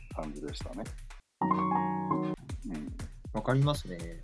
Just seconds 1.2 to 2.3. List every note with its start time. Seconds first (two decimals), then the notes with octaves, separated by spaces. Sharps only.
1.41 F#2 D#3 F#3 A#5
1.51 C6
1.58 C#6
1.71 G#5
1.75 A#5
2.11 D#3 F#3 C6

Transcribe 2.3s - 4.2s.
うん。わかりますね。